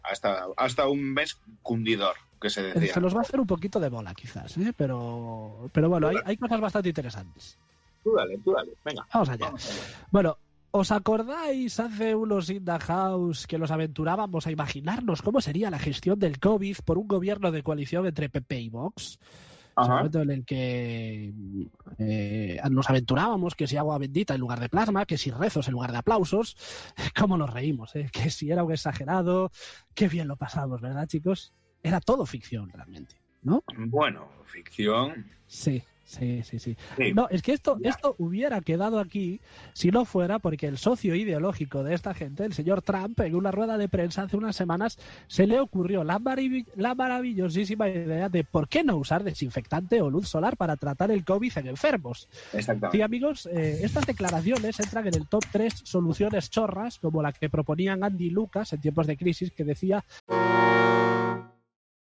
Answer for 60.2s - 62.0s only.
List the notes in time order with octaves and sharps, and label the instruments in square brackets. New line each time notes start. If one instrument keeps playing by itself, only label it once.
[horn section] A#2 F#3 A#4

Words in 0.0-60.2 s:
Hasta, hasta un mes cundidor, que se decía. Se nos va a hacer un poquito de bola, quizás, ¿eh? pero, pero bueno, hay, hay cosas bastante interesantes. Tú dale, tú dale. Venga. Vamos allá. Vamos allá. Bueno, ¿os acordáis hace unos In the House que nos aventurábamos a imaginarnos cómo sería la gestión del COVID por un gobierno de coalición entre PP y Vox? Es un Ajá. momento en el que eh, nos aventurábamos que si agua bendita en lugar de plasma, que si rezos en lugar de aplausos, cómo nos reímos, ¿eh? que si era un exagerado, qué bien lo pasamos, ¿verdad, chicos? Era todo ficción realmente, ¿no? Bueno, ficción. Sí, sí, sí, sí. Sí. No, es que esto, Ya. esto hubiera quedado aquí si no fuera porque el socio ideológico de esta gente, el señor Trump, en una rueda de prensa hace unas semanas, se le ocurrió la, maravi- la maravillosísima idea de por qué no usar desinfectante o luz solar para tratar el COVID en enfermos. Exactamente. Sí, amigos, eh, estas declaraciones entran en el top 3 soluciones chorras, como la que proponían Andy Lucas en tiempos de crisis, que decía,